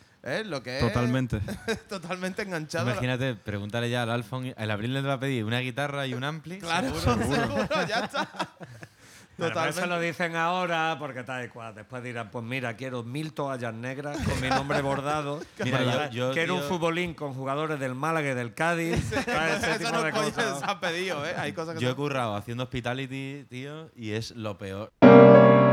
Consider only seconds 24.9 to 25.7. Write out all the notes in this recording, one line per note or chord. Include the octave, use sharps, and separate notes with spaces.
C3 G3 A#3 C#4
C#5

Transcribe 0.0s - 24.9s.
¿Eh? Lo que es- Totalmente. totalmente enganchado. Imagínate, pregúntale ya al Alfon. El Abril le va a pedir una guitarra y un ampli. Claro, seguro. seguro, ya está. Bueno, pero eso Totalmente. lo dicen ahora porque tal y cual. Después dirán, pues mira, quiero mil toallas negras con mi nombre bordado. Mira, yo- quiero un futbolín con jugadores del Málaga y del Cádiz. ¿sabes? Ese tipo no de coño cosas. se ha pedido, ¿eh? Hay cosas que Yo he currado haciendo hospitality, tío, y es lo peor.